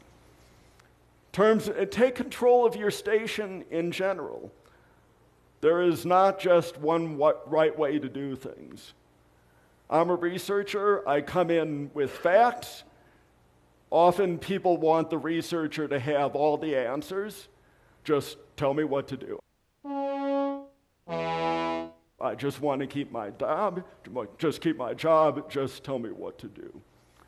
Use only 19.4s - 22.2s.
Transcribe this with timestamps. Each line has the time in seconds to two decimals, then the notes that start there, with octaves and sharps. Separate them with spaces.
19.86 C#4
21.09 E2 E3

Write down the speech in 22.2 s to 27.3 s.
I just want to keep my job, just keep my job, just tell me what to do.